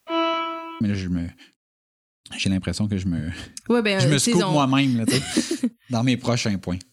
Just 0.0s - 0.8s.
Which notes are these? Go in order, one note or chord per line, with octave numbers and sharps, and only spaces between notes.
E4